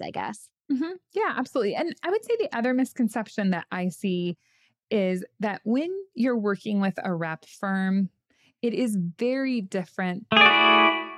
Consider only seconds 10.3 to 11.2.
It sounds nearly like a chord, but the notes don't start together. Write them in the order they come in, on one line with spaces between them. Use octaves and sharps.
A3 G#4 D5 F#4 E4